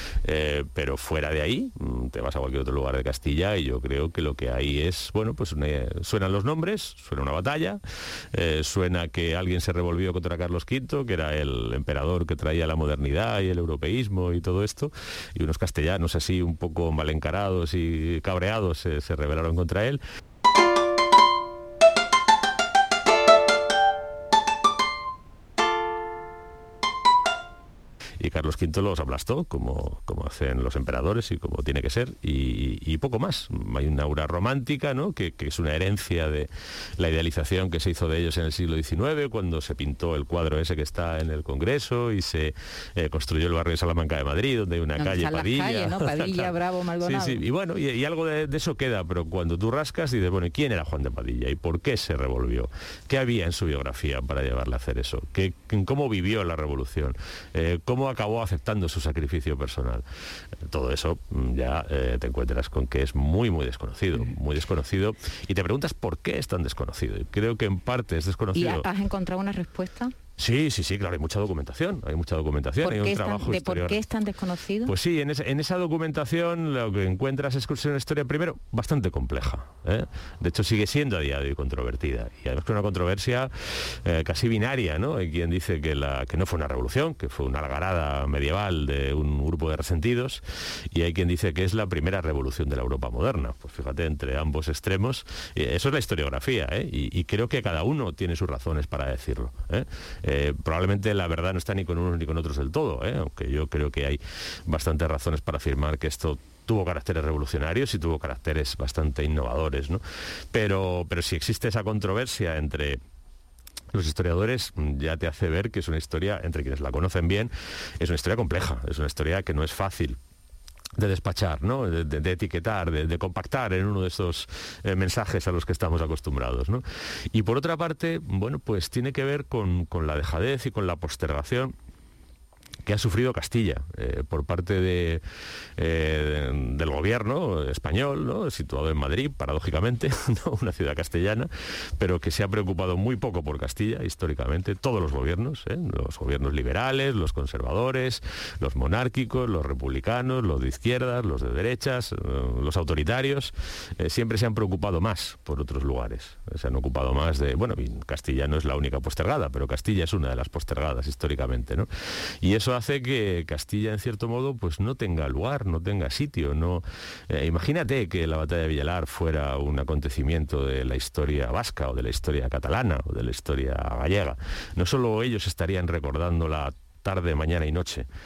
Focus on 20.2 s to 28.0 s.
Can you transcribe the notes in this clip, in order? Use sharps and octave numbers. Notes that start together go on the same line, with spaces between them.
B5
F4 A4 D5 C6
D6
C6
B5
C6
E5
F5
C6
A5
G5
F5
G5
F5
F4 A4 D5 E5
E5
F5
G5
A5
A5
D6
C6
F4 A4 D6
C6
B5
F5